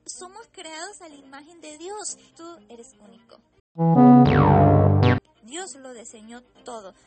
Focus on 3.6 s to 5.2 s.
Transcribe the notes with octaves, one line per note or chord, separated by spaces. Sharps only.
E3
C#3 B3
C#2 G2 D3
B2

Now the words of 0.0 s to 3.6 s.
Somos creados a la imagen de Dios. Tú eres único.